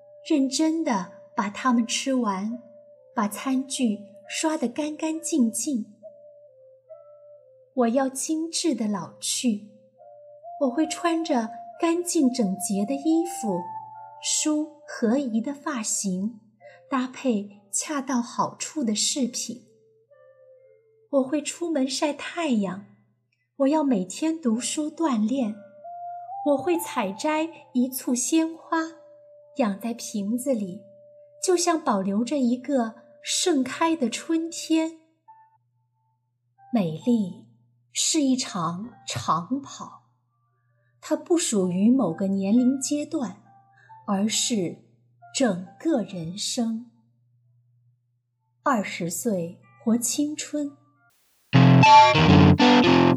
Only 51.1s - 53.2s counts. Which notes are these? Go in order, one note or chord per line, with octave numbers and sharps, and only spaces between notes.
C3 F3
D#5 A5
E2 D#3
F#2 D3
B3 D4
C3 F3